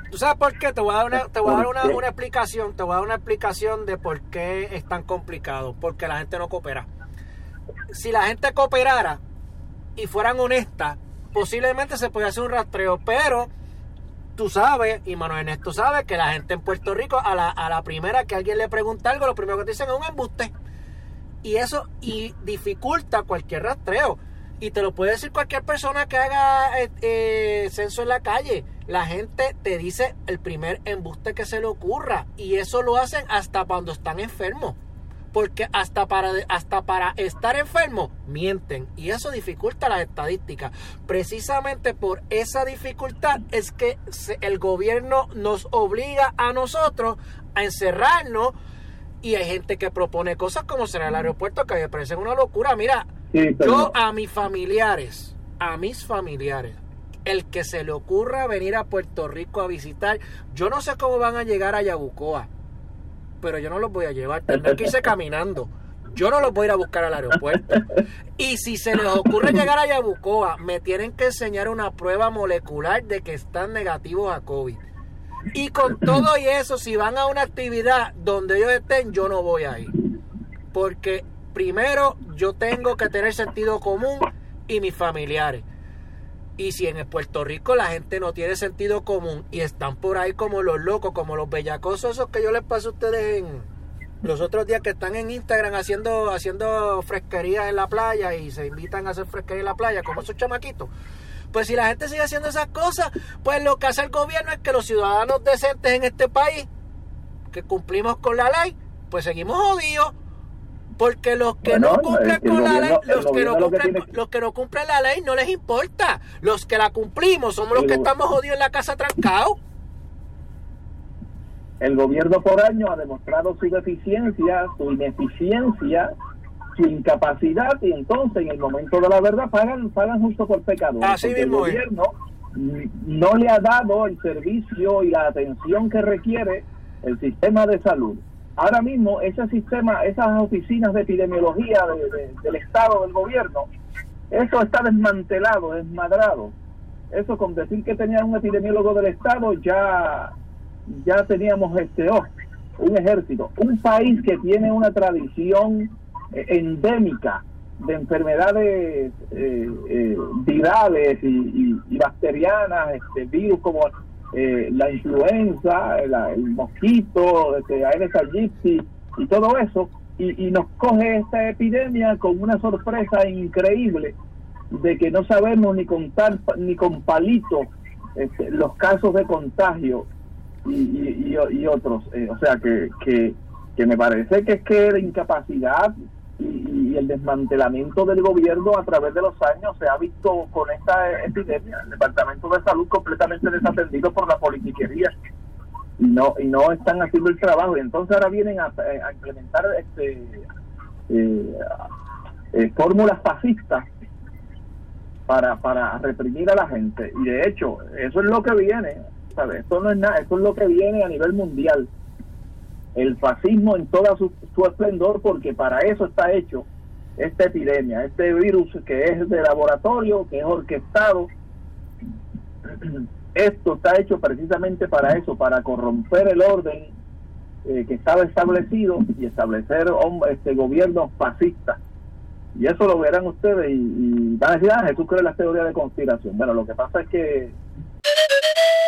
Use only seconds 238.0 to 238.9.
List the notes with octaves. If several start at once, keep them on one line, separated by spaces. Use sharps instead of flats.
D5
D#5
C#5
D#5
E5